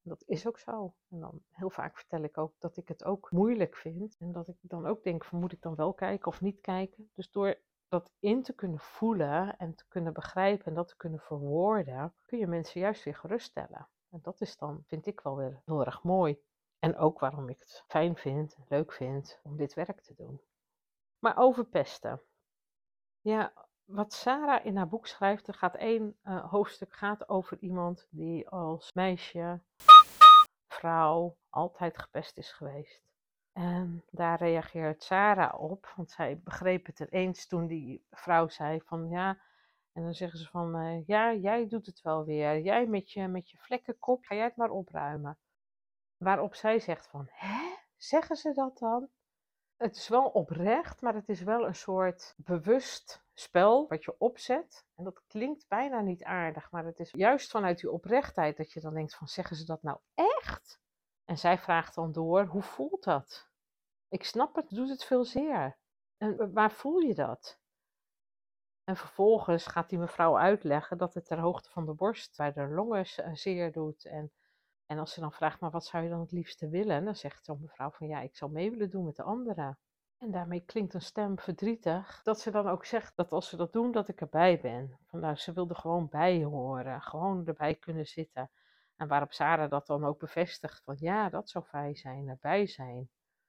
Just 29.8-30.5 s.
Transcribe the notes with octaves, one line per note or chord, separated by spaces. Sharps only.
D#6
D#6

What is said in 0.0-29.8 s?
Dat is ook zo. En dan heel vaak vertel ik ook dat ik het ook moeilijk vind. En dat ik dan ook denk: moet ik dan wel kijken of niet kijken? Dus door dat in te kunnen voelen en te kunnen begrijpen en dat te kunnen verwoorden, kun je mensen juist weer geruststellen. En dat is dan, vind ik wel weer heel erg mooi. En ook waarom ik het fijn vind, leuk vind om dit werk te doen. Maar over pesten. Ja, wat Sarah in haar boek schrijft, er gaat één uh, hoofdstuk gaat over iemand die als meisje,